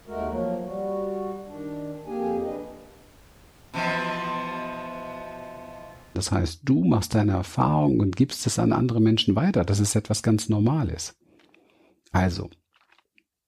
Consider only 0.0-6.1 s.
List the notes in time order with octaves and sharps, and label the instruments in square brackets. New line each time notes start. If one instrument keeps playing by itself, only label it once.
[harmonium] D#2 G#3 A3 F#4 A#4
F3 F#3 A#3
G3 F#4
D#3 D4
F2 A#3 G4 G#4 G#5
D4 B4 D#5
[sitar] B2 E3 F3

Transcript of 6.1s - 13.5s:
Das heißt, du machst deine Erfahrung und gibst es an andere Menschen weiter. Das ist etwas ganz Normales. Also,